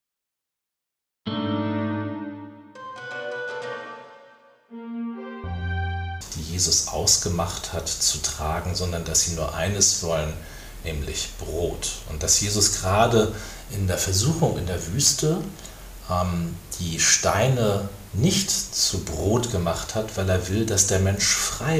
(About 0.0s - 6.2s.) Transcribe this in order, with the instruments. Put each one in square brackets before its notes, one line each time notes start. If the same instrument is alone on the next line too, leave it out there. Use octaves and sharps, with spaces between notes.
[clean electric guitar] G#2 A3 [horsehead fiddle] D4 D#4
[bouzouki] C5
F#4 B4
B3 D4 F#4
B4
A3 A#3 G#4 A4
A3 A#3 C#4 D#4
[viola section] A#3
G4 C5
[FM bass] F2 [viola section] G5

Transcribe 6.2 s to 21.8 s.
die Jesus ausgemacht hat, zu tragen, sondern dass sie nur eines wollen, nämlich Brot. Und dass Jesus gerade in der Versuchung in der Wüste ähm, die Steine nicht zu Brot gemacht hat, weil er will, dass der Mensch frei